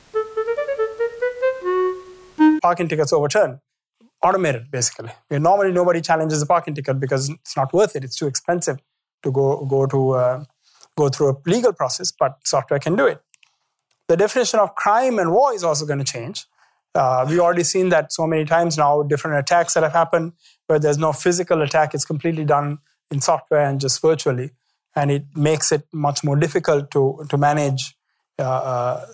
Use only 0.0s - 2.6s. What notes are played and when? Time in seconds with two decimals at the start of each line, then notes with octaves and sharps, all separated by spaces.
0.15 A4
0.37 A4
0.47 A#4
0.58 D5
0.68 C#5
0.78 A4
1.00 A#4
1.21 B4
1.42 C5
1.64 F#4
2.40 D#4